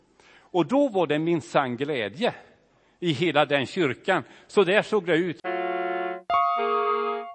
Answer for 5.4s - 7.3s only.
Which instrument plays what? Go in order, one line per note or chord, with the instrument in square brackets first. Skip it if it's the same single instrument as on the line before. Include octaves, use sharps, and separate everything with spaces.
[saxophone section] F#3 A3 F4
[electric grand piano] F5 C#6 [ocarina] D#6
[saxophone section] A#3 G#4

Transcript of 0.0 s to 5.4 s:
Och då var det minsann glädje i hela den kyrkan. Så där såg det ut.